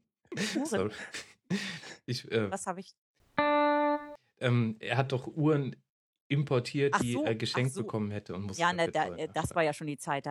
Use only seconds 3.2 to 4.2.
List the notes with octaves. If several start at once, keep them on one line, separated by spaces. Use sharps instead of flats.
D4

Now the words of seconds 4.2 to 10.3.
ähm, er hat doch Uhren importiert, Ach die so, er geschenkt so. bekommen hätte und musste Ja, ne, da, äh, das war ja schon die Zeit, da